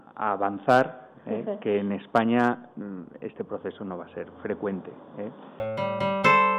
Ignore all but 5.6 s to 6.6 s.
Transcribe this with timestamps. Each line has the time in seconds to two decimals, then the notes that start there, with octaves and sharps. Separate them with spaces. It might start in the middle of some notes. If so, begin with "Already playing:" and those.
Already playing: A2
5.77 G3
6.00 G3
6.24 G3 A4 C5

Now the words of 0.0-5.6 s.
avanzar ¿eh? que en España mm, este proceso no va a ser frecuente, ¿eh?